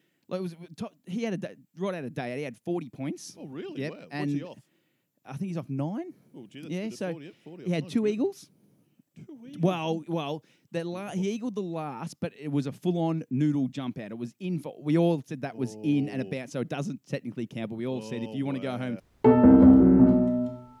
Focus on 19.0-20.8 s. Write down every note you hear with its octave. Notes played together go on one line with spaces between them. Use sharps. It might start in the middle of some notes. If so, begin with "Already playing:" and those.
B2 A4
C2
C2
F#3
B2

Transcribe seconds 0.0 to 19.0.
like, was top, he had a day, right out a day. He had forty points. Oh, really? Yep, Wow. What's he off? I think he's off nine. Oh, gee, that's yeah, so 40, yep, 40 he had two eagles. Two eagles. Well, well, la- he eagled the last, but it was a full-on noodle jump out. It was in for. We all said that was in and Oh. about, so it doesn't technically count. But we all said if Oh, you want to go home, wow.